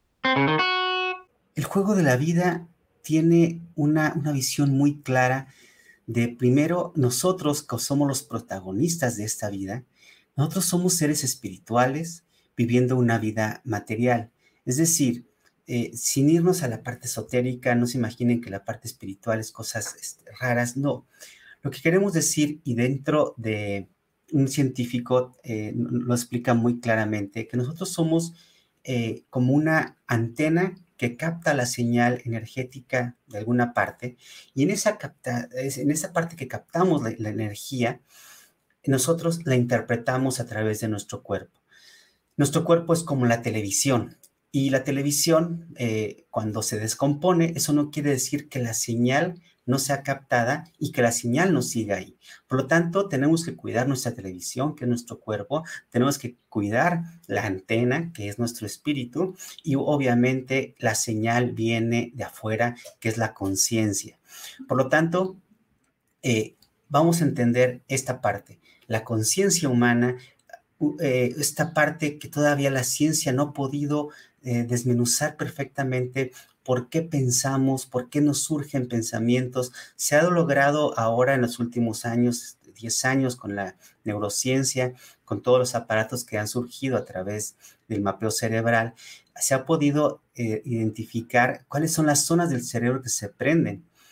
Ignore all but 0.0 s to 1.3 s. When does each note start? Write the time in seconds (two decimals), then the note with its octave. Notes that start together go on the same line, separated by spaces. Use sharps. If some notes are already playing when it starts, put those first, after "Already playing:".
0.25 C4
0.36 C#3
0.48 D#3
0.59 F#4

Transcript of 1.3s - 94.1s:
el juego de la vida tiene una, una visión muy clara de primero nosotros que somos los protagonistas de esta vida, nosotros somos seres espirituales viviendo una vida material. Es decir, eh, sin irnos a la parte esotérica, no se imaginen que la parte espiritual es cosas este, raras, no. Lo que queremos decir, y dentro de un científico eh, lo explica muy claramente, que nosotros somos eh, como una antena que capta la señal energética de alguna parte, y en esa, parte que captamos la energía, nosotros la interpretamos a través de nuestro cuerpo. Nuestro cuerpo es como la televisión, y la televisión, eh, cuando se descompone, eso no quiere decir que la señal no sea captada y que la señal no siga ahí. Por lo tanto, tenemos que cuidar nuestra televisión, que es nuestro cuerpo, tenemos que cuidar la antena, que es nuestro espíritu, y obviamente la señal viene de afuera, que es la conciencia. Por lo tanto, eh, vamos a entender esta parte. La conciencia humana eh, esta parte que todavía la ciencia no ha podido eh, desmenuzar perfectamente por qué pensamos, por qué nos surgen pensamientos. Se ha logrado ahora en los últimos años, 10 años, con la neurociencia, con todos los aparatos que han surgido a través del mapeo cerebral, se ha podido eh, identificar cuáles son las zonas del cerebro que se prenden